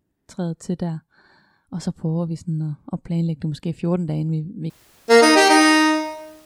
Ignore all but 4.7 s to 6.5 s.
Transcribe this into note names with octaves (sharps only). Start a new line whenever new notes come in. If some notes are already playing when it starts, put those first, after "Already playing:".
A#3
D#4
G4
D#4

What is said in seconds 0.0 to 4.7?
træder til der. Og så prøver vi sådan at, at planlægge det måske 14 dage, inden vi, vi